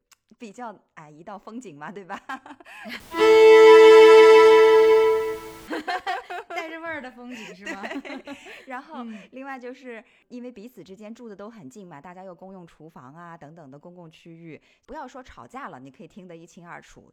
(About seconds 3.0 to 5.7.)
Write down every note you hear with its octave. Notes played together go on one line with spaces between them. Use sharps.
E4 A4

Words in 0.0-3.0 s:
比较哎一道风景嘛，对吧？